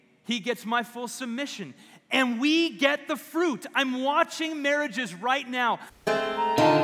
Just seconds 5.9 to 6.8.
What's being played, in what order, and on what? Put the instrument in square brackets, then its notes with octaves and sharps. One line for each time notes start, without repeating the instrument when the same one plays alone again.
[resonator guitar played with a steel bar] G#3 A3 C4
[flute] A#5
[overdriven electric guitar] D3 A5 [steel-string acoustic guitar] D#3 [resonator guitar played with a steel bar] F4